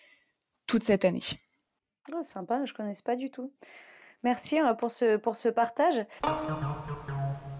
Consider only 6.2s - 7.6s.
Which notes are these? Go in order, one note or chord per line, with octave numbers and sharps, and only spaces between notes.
D4
C#3 D#4
D#3
C#3
D3
D3
C#3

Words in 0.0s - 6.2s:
toute cette année. Oh, sympa, je connais pas du tout. Merci euh, pour ce, pour ce partage.